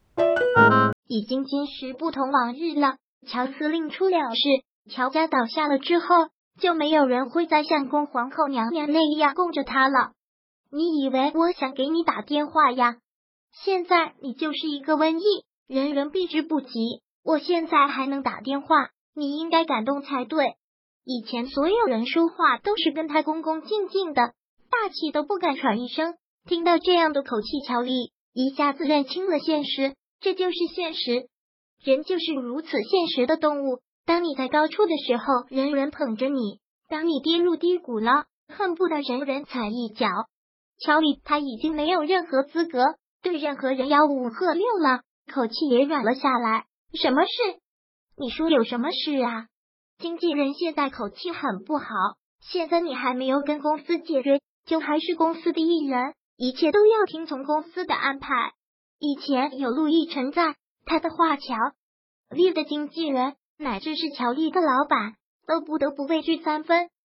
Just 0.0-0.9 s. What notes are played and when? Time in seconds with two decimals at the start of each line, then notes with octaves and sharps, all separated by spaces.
0.17 F4 D5 E5
0.36 B4 F#6
0.56 A2 G#3 A#4
0.70 C4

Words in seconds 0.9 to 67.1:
已经今时不同往日了。乔司令出了事，乔家倒下了之后，就没有人会再像宫皇后娘娘那样供着他了。你以为我想给你打电话呀？现在你就是一个瘟疫，人人避之不及。我现在还能打电话，你应该感动才对。以前所有人说话都是跟他恭恭敬敬的，大气都不敢喘一声。听到这样的口气，乔丽一下子认清了现实。这就是现实，人就是如此现实的动物。当你在高处的时候，人人捧着你；当你跌入低谷了，恨不得人人踩一脚。乔里他已经没有任何资格对任何人吆五喝六了，口气也软了下来。什么事？你说有什么事啊？经纪人现在口气很不好。现在你还没有跟公司解约，就还是公司的艺人，一切都要听从公司的安排。以前有陆亦辰在，他的话，乔丽的经纪人乃至是乔丽的老板都不得不畏惧三分，